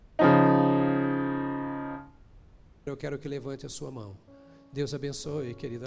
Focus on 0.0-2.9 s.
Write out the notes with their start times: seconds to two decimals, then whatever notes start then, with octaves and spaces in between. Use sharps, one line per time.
0.19 C#3 F3 D#4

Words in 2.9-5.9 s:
eu quero que levante a sua mão. Deus abençoe, querida,